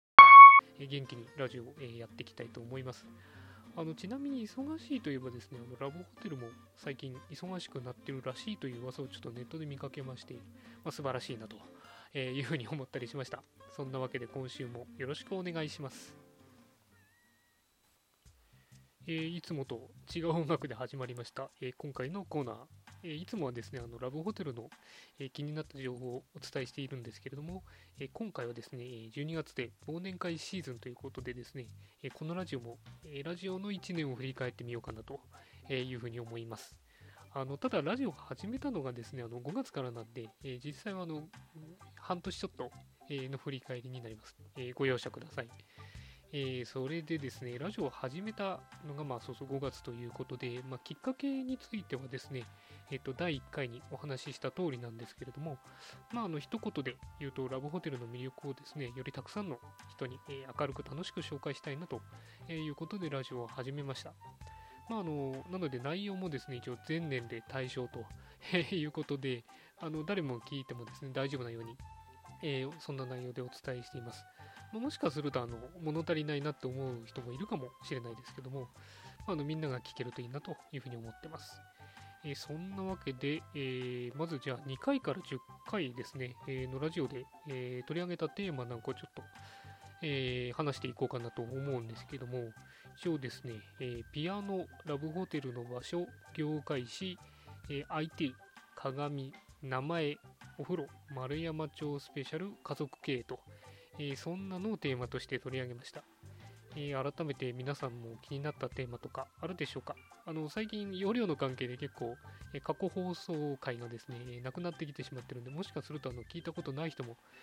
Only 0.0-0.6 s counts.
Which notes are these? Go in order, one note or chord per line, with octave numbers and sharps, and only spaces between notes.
C#6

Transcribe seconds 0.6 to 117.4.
え元気にラジオを、えやっていきたいと思います。あのちなみに忙しいといえばですね、あのラブホテルも最近忙しくなってるらしいという噂をちょっとネットで見かけまして、まあ、素晴らしいなとえいうふうに思ったりしました。そんなわけで今週もよろしくお願いします。えー、いつもと違う音楽で始まりました、えー、今回のコーナー、え、いつもはですね、あのラブホテルの、え気になった情報をお伝えしているんですけれども、え今回はですね、12月で忘年会シーズンということでですね、えこのラジオも、えラジオの1年を振り返ってみようかなと いうふうに思います。あのただ、ラジオが始めたのがですね、あの5月からなんで、え実際はあの 半年ちょっと、の振り返りになります。えご容赦ください。えー、それでですね、ラジオを始めたのが、まあ、そうそう5月ということで、まあ、きっかけについてはですね、えっ、ー、と、第1回にお話しした通りなんですけれども、まあ、あの、一言で言うと、ラブホテルの魅力をですね、よりたくさんの人に、えー、明るく楽しく紹介したいなということで、ラジオを始めました。まあ、あのなので内容もですね、一応全年齢対象ということで、あの誰も聞いてもですね、大丈夫なように、えー、そんな内容でお伝えしています。まもしかするとあの物足りないなって思う人もいるかもしれないですけども、まあのみんなが聞けるといいなというふうに思ってます。えー、そんなわけで、えー、まずじゃあ2回から10回ですね、え、のラジオで、え取り上げたテーマなんかをちょっと、え話していこうかなと思うんですけども、一応ですね、えピアノ、ラブホテルの場所、業界誌、え IT、鏡、名前、お風呂、丸山町スペシャル家族経営と、えー、そんなのをテーマとして取り上げました。えー、改めて皆さんも気になったテーマとかあるでしょうか？あの最近容量の関係で結構、えー、過去放送回がですね、えなくなってきてしまってるんでもしかするとあの聞いたことない人も